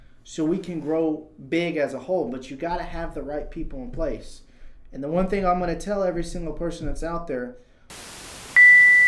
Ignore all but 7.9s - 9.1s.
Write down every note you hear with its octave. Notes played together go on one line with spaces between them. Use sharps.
B6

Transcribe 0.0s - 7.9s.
so we can grow big as a whole. But you got to have the right people in place. And the one thing I'm going to tell every single person that's out there